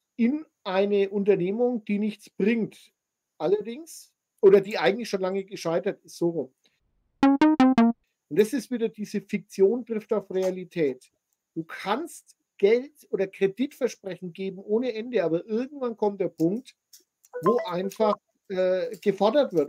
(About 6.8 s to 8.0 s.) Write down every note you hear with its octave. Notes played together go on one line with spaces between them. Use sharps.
C#4
D#4
C4
A#3